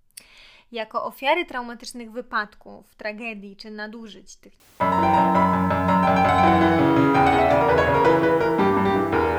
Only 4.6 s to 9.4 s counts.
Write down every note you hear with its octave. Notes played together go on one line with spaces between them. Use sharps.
F#2 B5
A#5
E3 G5
A#5
F#2
F#2 B5
F#2
F#2
F#2 A#5
G5
F#2
G5
F#2 F#5
G5
E3 F#5
E3
C#3
C#3
E2 G5
F#5
E2
E5
C#3 D5
A#4
E2 B4
C#5
C#3
A#4
E3 B4
E3 B4
E3 A#4
G2 G4
G2
G4
E3
E2 A#4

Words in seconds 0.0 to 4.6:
jako ofiary traumatycznych wypadków, tragedii czy nadużyć, tych